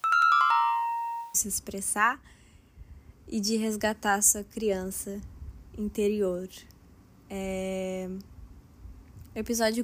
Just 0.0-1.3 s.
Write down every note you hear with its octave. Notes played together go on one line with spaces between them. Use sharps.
E6
F6
E6
D6
C6
A#5